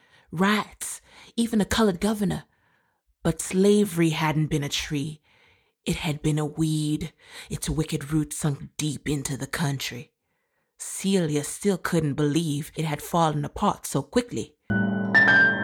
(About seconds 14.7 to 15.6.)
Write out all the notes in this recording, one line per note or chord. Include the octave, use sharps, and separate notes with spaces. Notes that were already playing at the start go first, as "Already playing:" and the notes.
Already playing: A2 G3 F#6
A6
G6